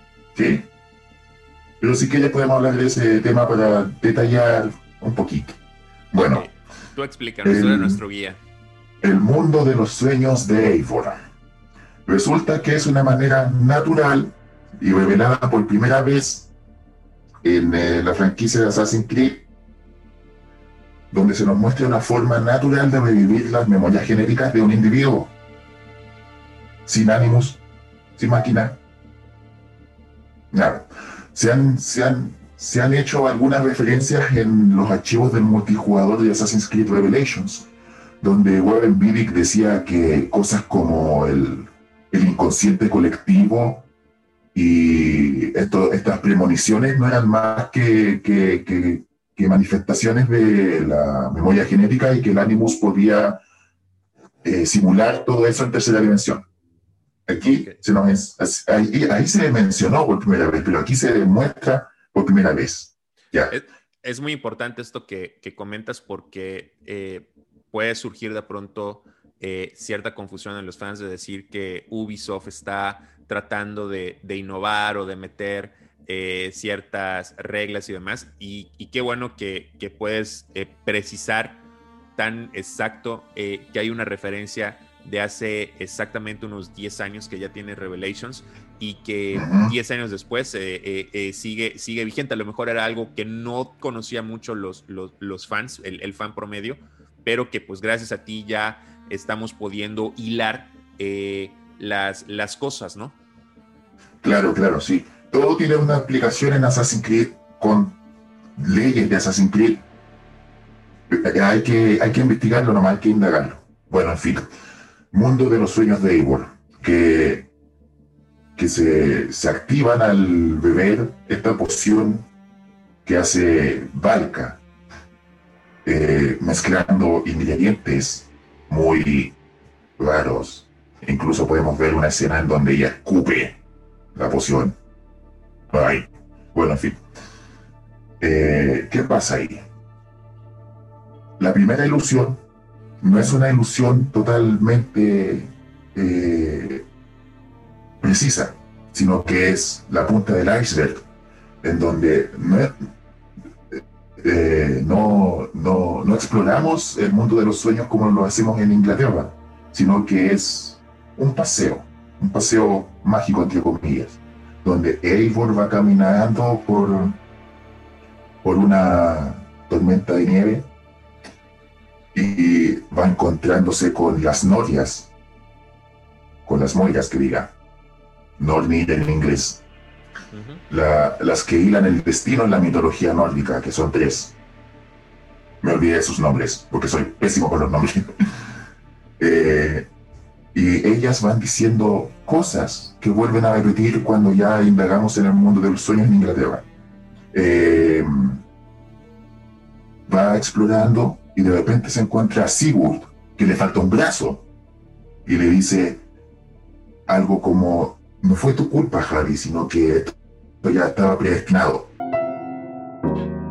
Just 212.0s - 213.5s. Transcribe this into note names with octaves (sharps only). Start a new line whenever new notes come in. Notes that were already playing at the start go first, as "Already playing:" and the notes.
Already playing: F5 F#5
E5
D#2 D#3 F#3